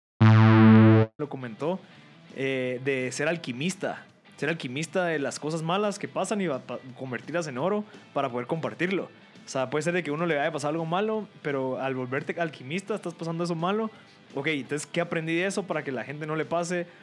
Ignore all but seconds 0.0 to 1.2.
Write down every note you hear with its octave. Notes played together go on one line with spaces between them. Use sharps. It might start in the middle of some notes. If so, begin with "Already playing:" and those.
A2